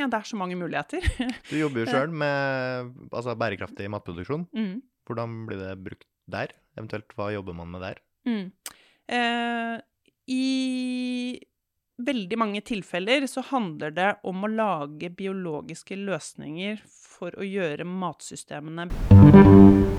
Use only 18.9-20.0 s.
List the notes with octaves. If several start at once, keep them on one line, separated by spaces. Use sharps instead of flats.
G2
D3
G3
G2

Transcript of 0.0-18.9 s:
Ja. Det er så mange muligheter. Du jobber jo sjøl med altså, bærekraftig matproduksjon. mm. Hvordan blir det brukt der? Eventuelt hva jobber man med der? Mm. Eh, I veldig mange tilfeller så handler det om å lage biologiske løsninger for å gjøre matsystemene